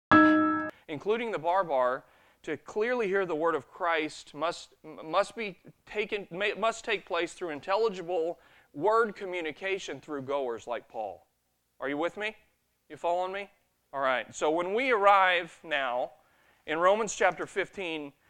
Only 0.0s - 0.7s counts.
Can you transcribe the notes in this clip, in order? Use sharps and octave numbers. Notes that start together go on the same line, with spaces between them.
D#4 E6 G#6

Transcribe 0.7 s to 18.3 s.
including the barbar, to clearly hear the word of Christ must, must be taken must take place through intelligible word communication through goers like Paul. Are you with me? You following me? All right, so when we arrive now in Romans chapter 15,